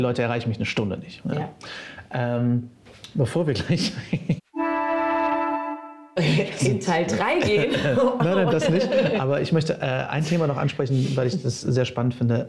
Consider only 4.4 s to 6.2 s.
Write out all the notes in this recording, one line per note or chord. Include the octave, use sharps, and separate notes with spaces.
D4 E4 A5